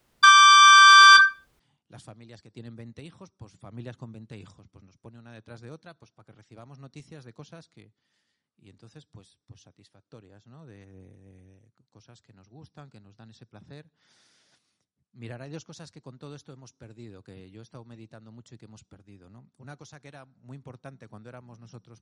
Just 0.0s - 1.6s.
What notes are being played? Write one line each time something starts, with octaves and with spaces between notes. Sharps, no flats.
D6 G6